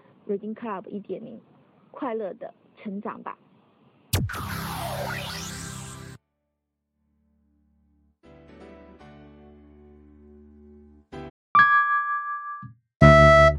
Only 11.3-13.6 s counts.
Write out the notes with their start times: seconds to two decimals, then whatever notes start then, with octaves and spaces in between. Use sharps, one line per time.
11.55 D6 G#6
13.02 D2 E5